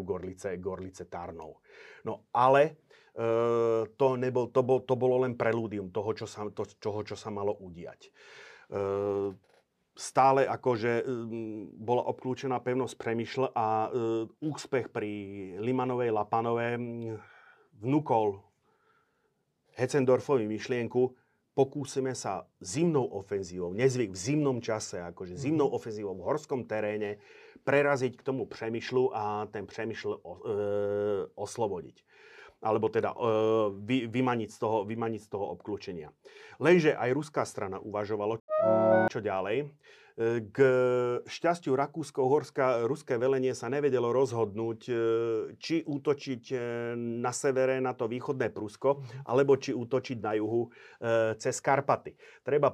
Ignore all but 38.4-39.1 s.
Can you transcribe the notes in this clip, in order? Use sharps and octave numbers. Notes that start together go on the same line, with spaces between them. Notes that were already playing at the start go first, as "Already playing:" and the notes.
D#5
A2 F#3 E5
F#5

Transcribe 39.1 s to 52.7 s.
čo ďalej. E, k šťastiu Rakúsko-Horská ruské velenie sa nevedelo rozhodnúť, e, či útočiť e, na severe, na to východné Prusko, alebo či útočiť na juhu e, cez Karpaty. Treba